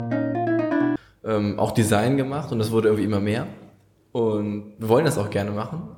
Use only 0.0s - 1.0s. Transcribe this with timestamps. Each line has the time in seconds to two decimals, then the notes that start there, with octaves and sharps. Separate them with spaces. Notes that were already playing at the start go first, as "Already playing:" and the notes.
Already playing: A#2
0.11 C#4 D#4
0.35 F4
0.47 E4
0.59 D#4
0.71 D4 E4
0.80 B2